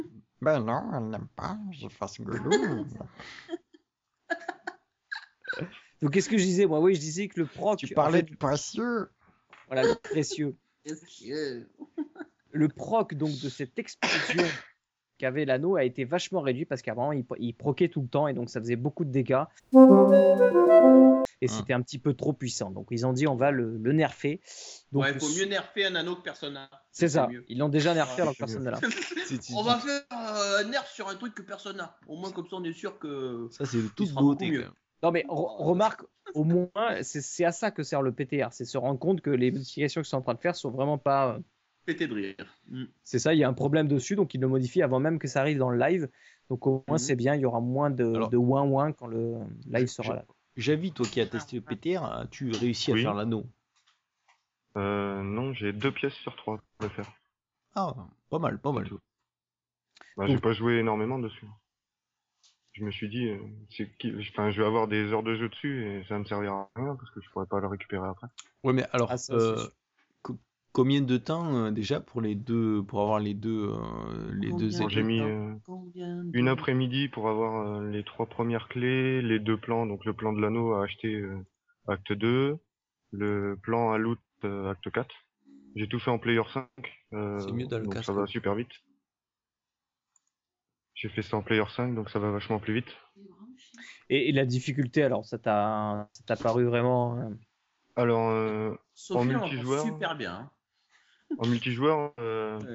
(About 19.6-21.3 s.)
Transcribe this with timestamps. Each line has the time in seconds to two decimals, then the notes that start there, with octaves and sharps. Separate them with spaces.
19.73 C4
19.89 G3
20.09 C#5
20.38 B4
20.53 F4
20.68 E5
20.82 C4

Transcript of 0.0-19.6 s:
Ben non, elle n'aime pas, je fasse Gollum. Donc qu'est-ce que je disais? Moi Oui, je disais que le proc, tu parlais en fait, du précieux. voilà, le précieux, Précieux. le proc donc de cette explosion qu'avait l'anneau a été vachement réduit parce qu'avant il, il proquait tout le temps et donc ça faisait beaucoup de dégâts